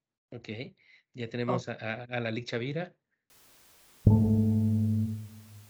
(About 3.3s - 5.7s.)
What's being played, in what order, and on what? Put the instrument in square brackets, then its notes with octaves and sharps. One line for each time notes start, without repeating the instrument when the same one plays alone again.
[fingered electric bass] G#2 A3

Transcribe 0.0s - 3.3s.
Ok, ya tenemos a, la Lic Chavira.